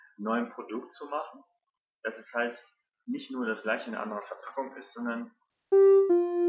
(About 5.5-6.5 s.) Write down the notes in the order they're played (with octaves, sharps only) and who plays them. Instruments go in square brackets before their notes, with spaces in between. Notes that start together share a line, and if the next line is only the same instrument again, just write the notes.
[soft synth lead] G4
F4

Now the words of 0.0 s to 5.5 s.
neuen Produkt zu machen. Dass es halt nicht nur das gleiche in einer anderen Verpackung ist, sondern